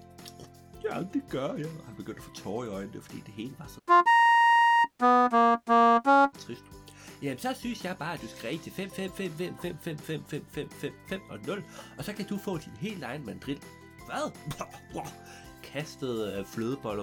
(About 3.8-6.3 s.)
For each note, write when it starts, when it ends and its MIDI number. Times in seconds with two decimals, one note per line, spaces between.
3.89 4.00 65
4.06 4.83 82
5.01 5.26 59
5.32 5.54 58
5.68 5.97 58
6.06 6.25 61